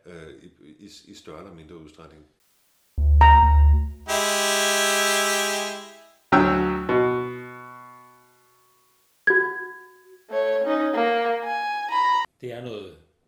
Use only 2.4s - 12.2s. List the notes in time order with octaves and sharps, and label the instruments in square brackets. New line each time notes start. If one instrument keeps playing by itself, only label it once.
[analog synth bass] D2
[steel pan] A#5
[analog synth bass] D2
[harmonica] G#3 E4 G4
[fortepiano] D2 F#3 G5 E6
B2
[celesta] F#4 G#6
[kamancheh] A3 C#5
C#4 D#4
A#3
G#5
A#5 B5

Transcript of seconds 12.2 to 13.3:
Det er noget